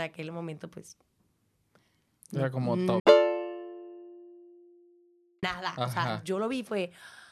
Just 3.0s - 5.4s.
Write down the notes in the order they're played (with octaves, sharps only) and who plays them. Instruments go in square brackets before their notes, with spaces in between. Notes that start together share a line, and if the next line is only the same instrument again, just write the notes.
[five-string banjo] F4 A4 D5